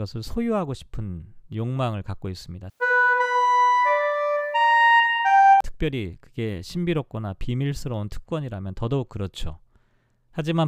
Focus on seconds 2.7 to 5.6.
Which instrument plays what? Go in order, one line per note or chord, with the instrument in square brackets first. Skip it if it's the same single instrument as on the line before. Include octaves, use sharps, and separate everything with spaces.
[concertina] B4
B5
D5
A#5
G5